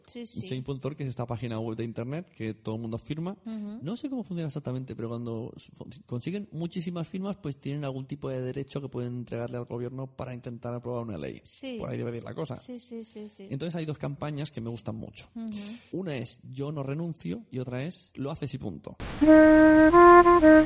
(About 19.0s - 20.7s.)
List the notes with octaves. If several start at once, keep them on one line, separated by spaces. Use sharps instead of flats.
D4
D#4
F4
F4
D#4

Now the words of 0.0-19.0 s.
Sí, sí. Change.org es esta página web de internet que todo el mundo firma. No sé cómo funciona exactamente, pero cuando consiguen muchísimas firmas, pues tienen algún tipo de derecho que pueden entregarle al gobierno para intentar aprobar una ley. Sí. Por ahí debe ir la cosa. Sí, sí, sí, sí. Entonces hay dos campañas que me gustan mucho. Una es yo no renuncio y otra es lo haces y punto.